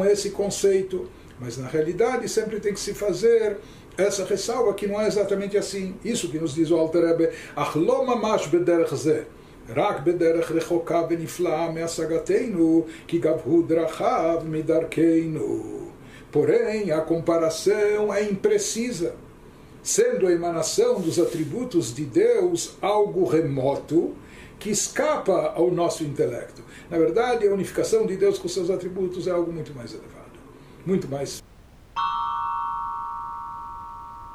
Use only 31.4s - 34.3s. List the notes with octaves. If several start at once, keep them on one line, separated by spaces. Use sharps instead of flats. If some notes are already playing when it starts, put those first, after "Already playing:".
A#5 C#6 D6 E6 F#6